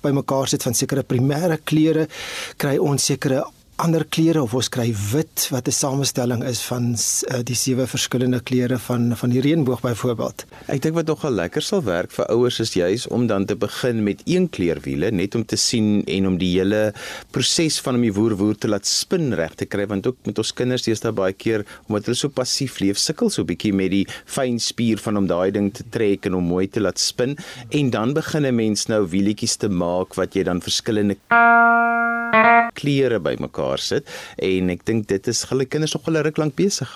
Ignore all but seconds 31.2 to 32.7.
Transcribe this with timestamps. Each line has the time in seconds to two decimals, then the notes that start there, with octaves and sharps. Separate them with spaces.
31.31 A#3
32.33 A3
32.44 A#3